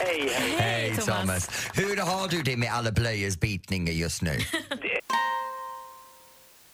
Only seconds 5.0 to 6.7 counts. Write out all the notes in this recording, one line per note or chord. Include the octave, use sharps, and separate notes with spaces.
C5 A#5